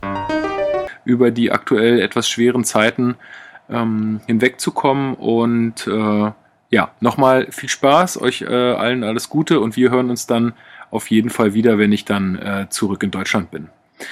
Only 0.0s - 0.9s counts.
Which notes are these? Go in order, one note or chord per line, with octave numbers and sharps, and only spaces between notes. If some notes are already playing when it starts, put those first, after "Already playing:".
G2
A#5
D#4
G4
D5
F#4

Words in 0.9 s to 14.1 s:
über die aktuell etwas schweren Zeiten ähm, hinwegzukommen. Und äh, ja, nochmal viel Spaß, euch allen alles Gute und wir hören uns dann auf jeden Fall wieder, wenn ich dann äh, zurück in Deutschland bin.